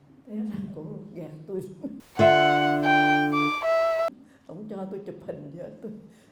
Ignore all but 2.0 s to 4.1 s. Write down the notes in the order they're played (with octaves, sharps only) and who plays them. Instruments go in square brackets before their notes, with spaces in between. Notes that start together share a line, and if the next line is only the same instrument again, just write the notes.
[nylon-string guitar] D3 F4 E5 [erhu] F#5
[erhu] G5
D6
E5